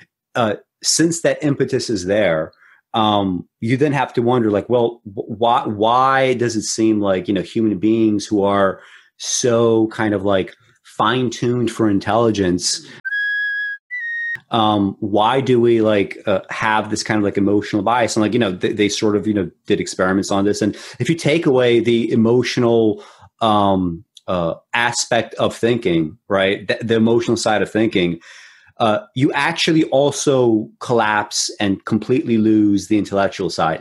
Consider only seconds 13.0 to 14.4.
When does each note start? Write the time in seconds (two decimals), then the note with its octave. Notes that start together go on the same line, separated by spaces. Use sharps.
13.05 G6
13.10 G#6
13.91 B6
14.00 A#6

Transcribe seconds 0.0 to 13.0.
uh since that impetus is there um you then have to wonder like well why why does it seem like you know human beings who are so kind of like fine tuned for intelligence.